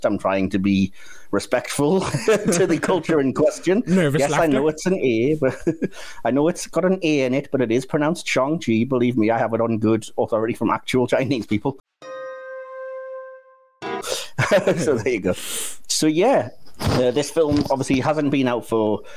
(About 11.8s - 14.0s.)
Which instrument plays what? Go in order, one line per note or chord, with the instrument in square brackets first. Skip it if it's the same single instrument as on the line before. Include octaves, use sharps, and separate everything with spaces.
[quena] C5 [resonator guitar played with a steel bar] D#5
[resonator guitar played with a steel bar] G#3 A#3 [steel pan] E4 F#4 G4 [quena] B5